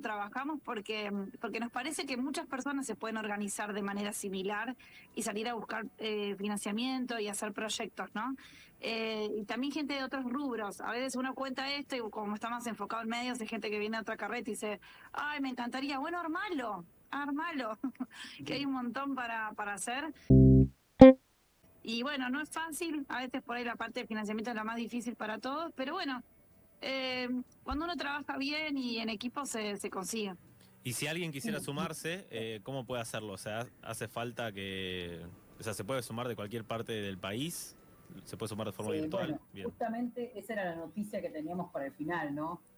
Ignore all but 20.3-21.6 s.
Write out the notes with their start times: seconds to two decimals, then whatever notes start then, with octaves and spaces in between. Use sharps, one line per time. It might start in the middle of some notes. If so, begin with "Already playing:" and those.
Already playing: C2 C3
21.01 C4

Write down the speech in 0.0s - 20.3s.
trabajamos porque, porque nos parece que muchas personas se pueden organizar de manera similar y salir a buscar eh, financiamiento y hacer proyectos, ¿no? Eh, y también gente de otros rubros. A veces uno cuenta esto y como está más enfocado en medios, hay gente que viene a otra carreta y dice, ay, me encantaría, bueno, armalo, armalo, que hay un montón para, para hacer.